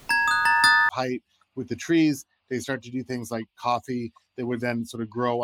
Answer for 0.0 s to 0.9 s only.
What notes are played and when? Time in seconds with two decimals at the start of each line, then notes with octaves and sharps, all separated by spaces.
0.09 A#5 G#6
0.28 D#6 F#6
0.45 A#5 A6
0.64 D#6 F#6 A6